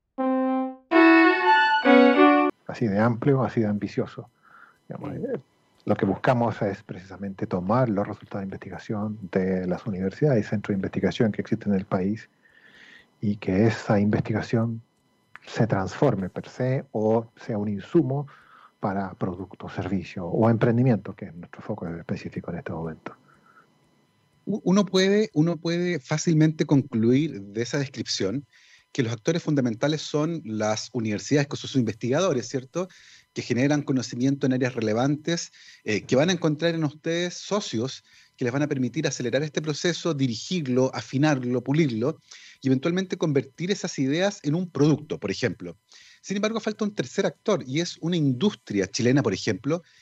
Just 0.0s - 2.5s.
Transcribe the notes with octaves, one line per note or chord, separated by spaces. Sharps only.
C4
E4 F#4 A5
A5 F#6
B3 C#4 F#5
D4 F#4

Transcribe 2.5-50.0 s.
Así de amplio, así de ambicioso. Eh, lo que buscamos es precisamente tomar los resultados de investigación de las universidades y centros de investigación que existen en el país y que esa investigación se transforme per se o sea un insumo para producto, servicio o emprendimiento, que es nuestro foco específico en este momento. Uno puede, uno puede fácilmente concluir de esa descripción que los actores fundamentales son las universidades con sus investigadores, ¿cierto? Que generan conocimiento en áreas relevantes, eh, que van a encontrar en ustedes socios que les van a permitir acelerar este proceso, dirigirlo, afinarlo, pulirlo y eventualmente convertir esas ideas en un producto, por ejemplo. Sin embargo, falta un tercer actor y es una industria chilena, por ejemplo,